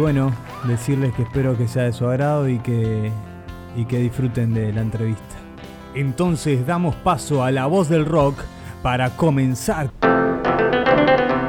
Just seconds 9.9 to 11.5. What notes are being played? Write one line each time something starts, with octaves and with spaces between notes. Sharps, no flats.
F2 C3 E3 A3
F2 C3 E3 B3
A3
B3
D2 C3 E3 C4
D4
C4
B3
C3 E3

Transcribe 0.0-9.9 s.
bueno, decirles que espero que sea de su agrado y que, y que disfruten de la entrevista. Entonces damos paso a la voz del rock para comenzar